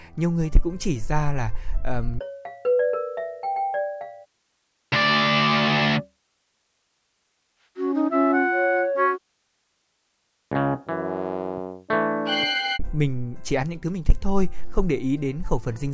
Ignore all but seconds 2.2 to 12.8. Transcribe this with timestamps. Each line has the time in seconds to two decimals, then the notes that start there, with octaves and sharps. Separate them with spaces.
2.21 C#5
2.45 F5
2.65 B4
2.79 D5
2.93 A#4
3.17 E5
3.43 G5
3.56 G5
3.74 D5
4.01 F5
4.93 D2 D5
7.77 C#4 F#4
7.94 D#4
8.11 C#4 F4 E5
8.33 F#5
8.52 C#5
8.97 C#4 F#4
10.51 C#2 C#3
10.89 F#2 E3
11.90 E3 A3 D4
12.28 G5 F#6 C7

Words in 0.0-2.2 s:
Nhiều người thì cũng chỉ ra là uh,